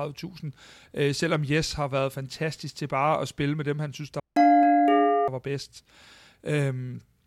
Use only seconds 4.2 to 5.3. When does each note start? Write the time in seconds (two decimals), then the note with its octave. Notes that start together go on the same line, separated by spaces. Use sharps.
4.36 D4 F5
4.63 D4
4.88 G#4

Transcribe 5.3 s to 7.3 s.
var bedst. Øhm,